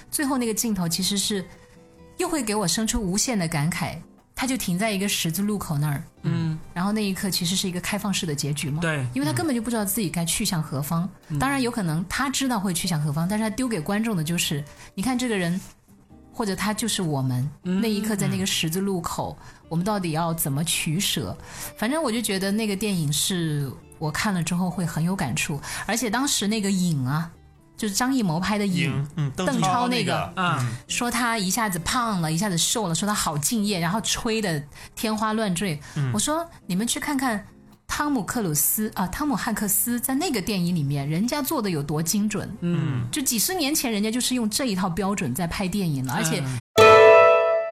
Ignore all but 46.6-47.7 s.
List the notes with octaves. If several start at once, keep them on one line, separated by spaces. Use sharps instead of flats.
A4 B4 D5 E5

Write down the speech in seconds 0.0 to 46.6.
最后那个镜头其实是又会给我生出无限的感慨。他就停在一个十字路口那儿，嗯，然后那一刻其实是一个开放式的结局嘛。对，因为他根本就不知道自己该去向何方。当然，有可能他知道会去向何方，但是他丢给观众的就是，你看这个人或者他就是我们。那一刻在那个十字路口，我们到底要怎么取舍？反正我就觉得那个电影是我看了之后会很有感触，而且当时那个影啊。就是张艺谋拍的影，嗯，邓超那个，嗯，说他一下子胖了，一下子瘦了，说他好敬业，然后吹的天花乱坠。我说你们去看看汤姆克鲁斯啊，汤姆汉克斯在那个电影里面，人家做的有多精准。嗯，就几十年前人家就是用这一套标准在拍电影了，而且